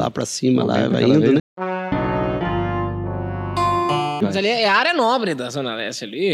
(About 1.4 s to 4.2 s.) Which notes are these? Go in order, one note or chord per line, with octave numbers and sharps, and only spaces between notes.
F#3
F#1 B1 A2 F#3 D4 D#4
G1 A#2 F3 F4
F2 F#3
F4
D3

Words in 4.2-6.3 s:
Mas ali é a área nobre da Zona Leste ali.